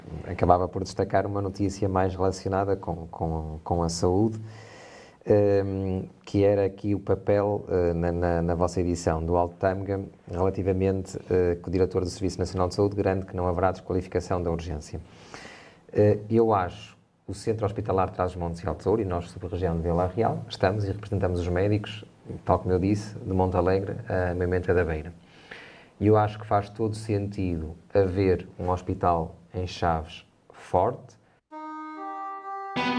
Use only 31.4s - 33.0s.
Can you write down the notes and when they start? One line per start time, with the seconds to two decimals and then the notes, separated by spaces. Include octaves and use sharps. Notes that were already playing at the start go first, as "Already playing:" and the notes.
31.51 D#4
31.96 G4
32.42 G4
32.77 B3